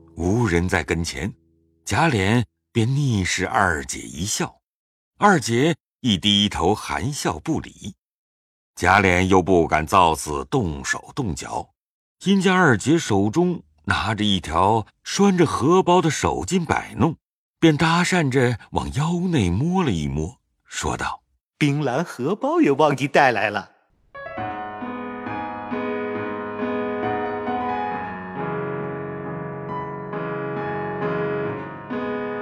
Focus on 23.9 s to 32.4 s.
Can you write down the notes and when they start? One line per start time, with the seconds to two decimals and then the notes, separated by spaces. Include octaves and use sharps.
24.15 C#5
24.26 E5
24.37 G#2 F#5
24.81 G#3 B3
25.26 G#2 G#5
25.71 G#3 B3
26.15 G#2
26.59 G#3 B3
27.03 G#2 F#5
27.25 F#5
27.47 G#3 B3 F#5
27.61 B5
27.69 G#5
27.92 F#2
28.35 C#3 E3 G#3
28.80 F#2
29.24 C#3 E3 G#3
29.69 F#2 B5
30.13 C#3 E3 G#3
30.56 F#2 G#5
31.01 C#3 E3 G#3
31.45 G#2
31.90 G#3 B3